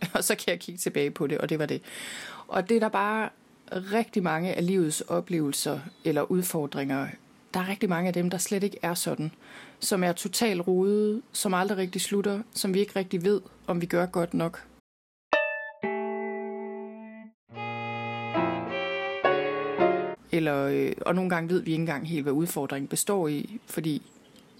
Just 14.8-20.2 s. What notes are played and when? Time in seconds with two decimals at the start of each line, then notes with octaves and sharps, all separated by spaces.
15.33 D5 D#5 A5
15.83 A3 G4 G#5
17.52 A#2 G#4
18.34 F2 E4
18.66 G4 C#5 G5
19.24 A2 D3 F#4 G#4 C#5 F#5
19.78 F#3 F4 D#5